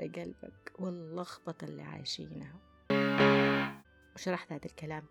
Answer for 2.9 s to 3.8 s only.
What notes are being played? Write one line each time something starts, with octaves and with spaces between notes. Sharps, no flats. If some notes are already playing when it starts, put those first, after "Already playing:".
Already playing: C#3 G#3 C#4
C#2 C#3 G#3 C#4